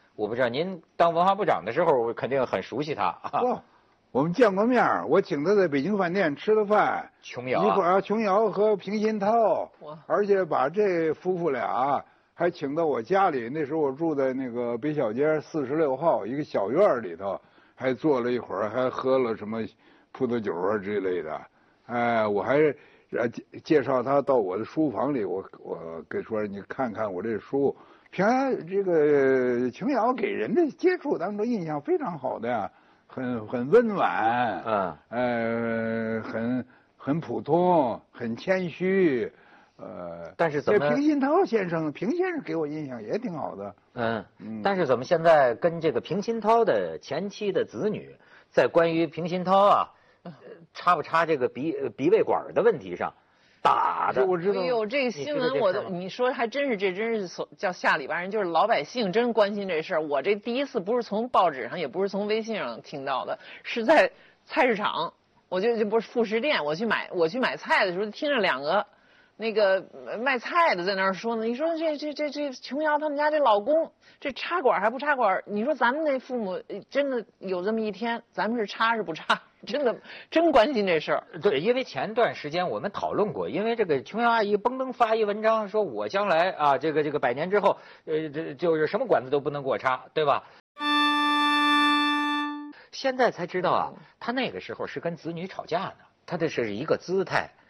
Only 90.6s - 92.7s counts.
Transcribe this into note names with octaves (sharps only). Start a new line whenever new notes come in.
D4 A5